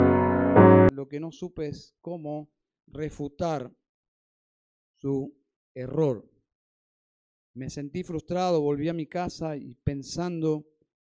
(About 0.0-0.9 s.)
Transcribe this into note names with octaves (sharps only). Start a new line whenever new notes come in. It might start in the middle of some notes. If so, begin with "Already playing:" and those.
Already playing: F#1 F#2 C#3 B3 F#4
G#2 F#3 C#4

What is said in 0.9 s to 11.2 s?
Lo que no supe es cómo refutar su error. Me sentí frustrado, volví a mi casa y pensando